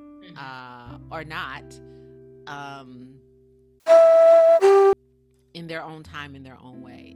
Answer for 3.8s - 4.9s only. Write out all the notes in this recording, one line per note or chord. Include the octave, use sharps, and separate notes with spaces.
E5
G4